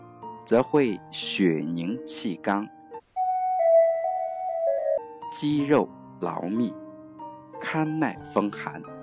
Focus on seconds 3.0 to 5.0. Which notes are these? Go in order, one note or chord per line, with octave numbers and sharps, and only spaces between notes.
F#5
E5
F#5
E5
C#5
D#5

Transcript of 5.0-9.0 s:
肌肉劳密，堪耐风寒